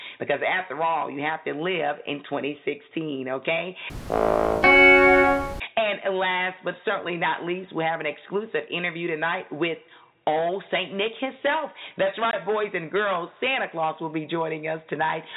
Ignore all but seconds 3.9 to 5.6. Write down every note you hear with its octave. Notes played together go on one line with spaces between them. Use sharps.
A1
C#4 F#4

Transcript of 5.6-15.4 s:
And last but certainly not least, we have an exclusive interview tonight with Old St. Nick himself. That's right, boys and girls. Santa Claus will be joining us tonight.